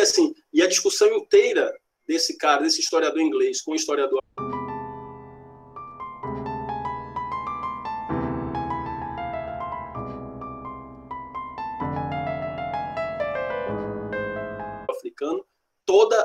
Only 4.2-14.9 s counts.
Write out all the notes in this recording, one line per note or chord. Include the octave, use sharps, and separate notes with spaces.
E2 C3 G#3 D6
B5
A5
D6
C6
D2 C3 G#3 B5
A5
G#5
B5
B5
C6
D6
C6
A5
E1 D2 C3 E3
G#5
B5
A5
G#5
F5
E5
F5
C6
B5
C2 B2 G#3 D6
D6
C6
B5
C6
A5
F1 F2 D3 B5
G#5
F5
E5
E5
F5
G#5
E5
D5
C5
B4
A1 G#2 G#3
C5
E5
G#5